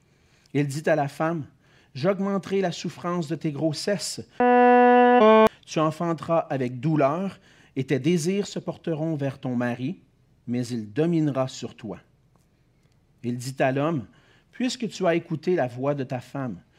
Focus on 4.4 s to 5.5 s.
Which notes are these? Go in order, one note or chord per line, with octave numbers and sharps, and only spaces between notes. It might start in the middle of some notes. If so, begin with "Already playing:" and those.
Already playing: B3
A3